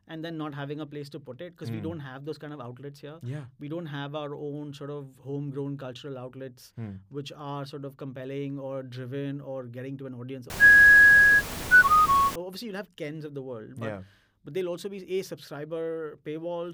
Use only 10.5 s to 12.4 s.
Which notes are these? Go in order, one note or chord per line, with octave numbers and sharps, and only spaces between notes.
G#6
F#6
C#6
D#6
C#6